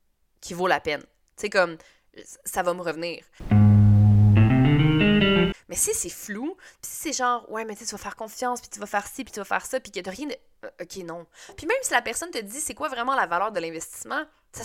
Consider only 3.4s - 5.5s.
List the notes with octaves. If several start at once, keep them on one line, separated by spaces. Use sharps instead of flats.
G#2
A2
C3
D3
D#3
G#3
G3
F3